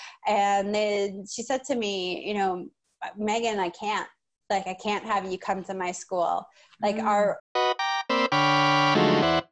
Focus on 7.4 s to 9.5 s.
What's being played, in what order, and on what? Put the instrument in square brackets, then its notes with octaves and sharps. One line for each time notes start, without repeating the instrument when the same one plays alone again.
[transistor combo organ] F#4 B4 D#5
G5 A#5 D6
A#3 C4 C5 D5 B5 E6
D3 C#5 G5 B5 D6 F6
D3 F3 F#3 G#3 A3 D#4
E2 E4 C5 D5 F#5